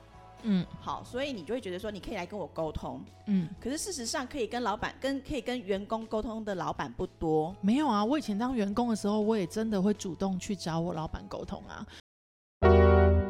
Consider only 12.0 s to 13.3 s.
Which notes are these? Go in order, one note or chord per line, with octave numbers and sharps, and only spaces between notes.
E2 G3 F#4 A#4 E5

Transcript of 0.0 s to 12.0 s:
嗯，好，所以你就会觉得说，你可以来跟我沟通，嗯，可是事实上，可以跟老板、跟可以跟员工沟通的老板不多。没有啊，我以前当员工的时候，我也真的会主动去找我老板沟通啊。